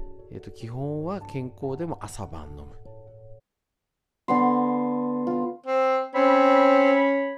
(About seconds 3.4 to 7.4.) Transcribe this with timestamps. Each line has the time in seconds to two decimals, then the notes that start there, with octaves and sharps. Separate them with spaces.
4.28 D3 B3 C6
5.27 F4
5.66 C4
6.15 C4 C#4 C#5 B5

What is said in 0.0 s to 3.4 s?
えー、と基本は健康でも朝晩飲む。